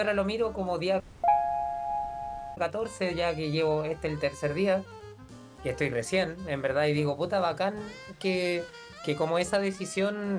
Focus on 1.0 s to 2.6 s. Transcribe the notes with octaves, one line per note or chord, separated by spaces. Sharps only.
F5 G#5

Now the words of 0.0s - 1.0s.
ahora lo miro como día